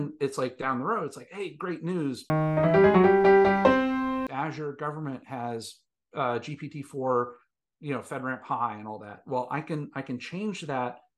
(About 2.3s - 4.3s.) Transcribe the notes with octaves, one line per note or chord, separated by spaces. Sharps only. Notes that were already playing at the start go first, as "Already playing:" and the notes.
Already playing: D#3
D#4
E3 E4
G3 G4
G#3 G#4
F#3 F#4
G3 G4
G3 G4
G3 G4
C4 C5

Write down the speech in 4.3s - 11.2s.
Azure government has uh, GPT-4, you know, FedRAMP high and all that. Well, I can I can change that